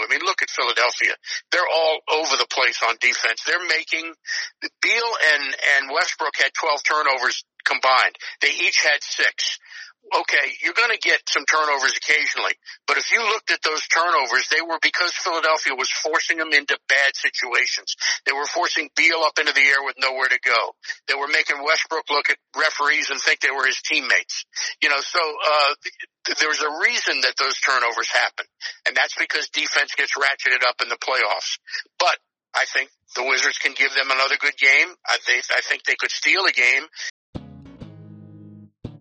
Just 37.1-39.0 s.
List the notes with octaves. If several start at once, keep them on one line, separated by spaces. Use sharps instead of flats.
E2 C#3 G#3 B3
A#1 B2 C#4
G#2 D#3 E3 G#3
A2 D3 E3